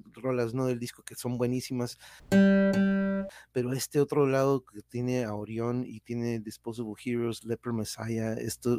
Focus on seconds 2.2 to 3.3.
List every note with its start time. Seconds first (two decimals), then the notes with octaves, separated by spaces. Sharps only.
2.32 G3
2.73 G3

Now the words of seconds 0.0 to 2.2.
rolas, ¿no? Del disco que son buenísimas,